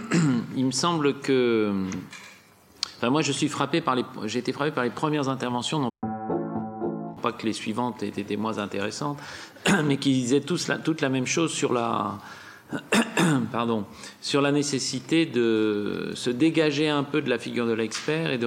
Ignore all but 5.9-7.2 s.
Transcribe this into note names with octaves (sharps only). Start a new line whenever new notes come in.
A2
E3 A3 C#4 F4
A2
E3 A3 C#4 F4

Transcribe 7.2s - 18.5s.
pas que les suivantes aient été moins intéressantes, mais qui disaient tous la, toute la même chose sur la, pardon, sur la nécessité de se dégager un peu de la figure de l'expert et de